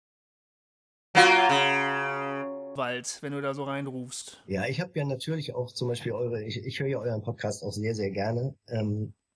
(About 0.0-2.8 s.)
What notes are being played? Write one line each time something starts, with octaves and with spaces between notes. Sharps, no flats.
F#3 A#3 F4
C#3